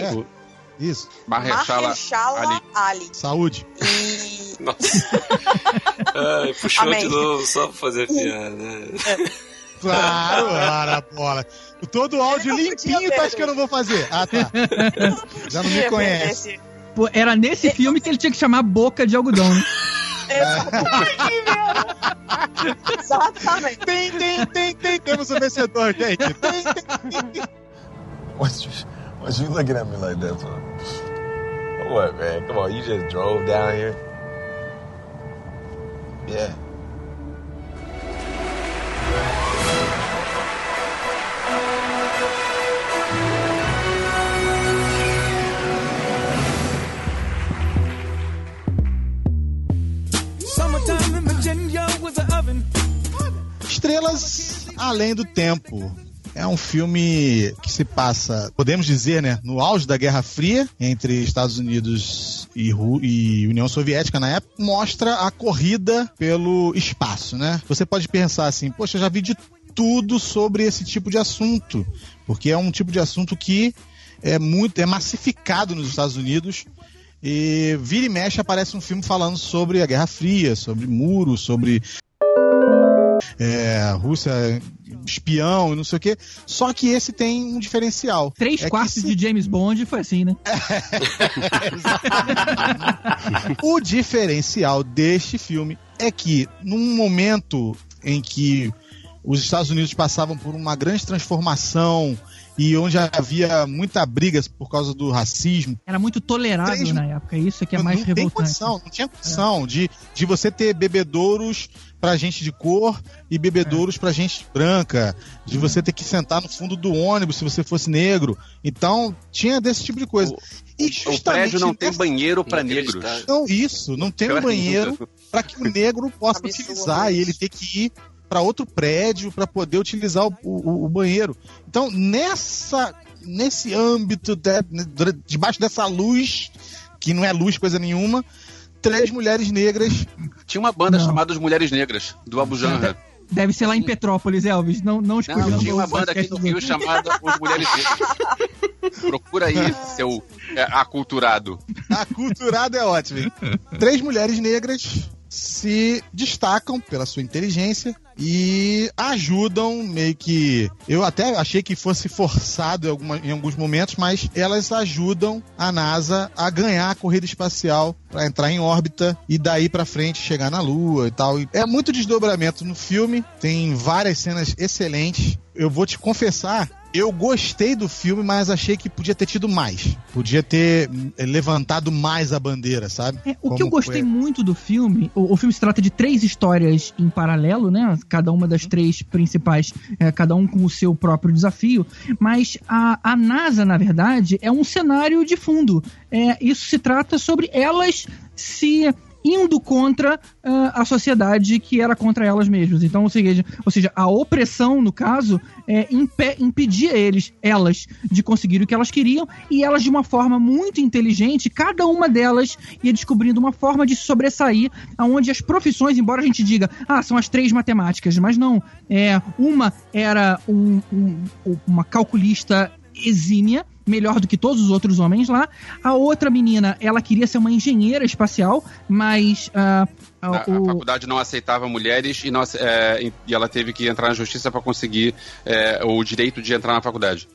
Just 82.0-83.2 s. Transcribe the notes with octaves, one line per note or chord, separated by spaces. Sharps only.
G#4 D5
C4 B4
C4 B4
C5
A3 D5
A3 E5
G#4